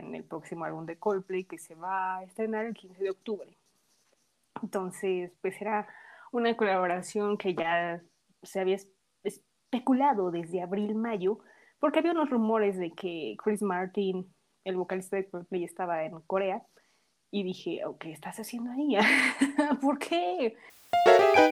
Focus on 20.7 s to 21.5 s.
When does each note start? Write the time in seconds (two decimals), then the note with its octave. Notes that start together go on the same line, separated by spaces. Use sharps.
20.93 F5
21.06 F#4 A4 A#4 C#5 E5 F5
21.19 G4 G#4 E5
21.34 D#4 B4 G5 G#5 D7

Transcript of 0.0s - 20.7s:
en el próximo álbum de Coldplay que se va a estrenar el 15 de octubre. Entonces, pues era una colaboración que ya se había especulado desde abril-mayo, porque había unos rumores de que Chris Martin, el vocalista de Coldplay, estaba en Corea. Y dije, oh, ¿qué estás haciendo ahí? ¿Por qué?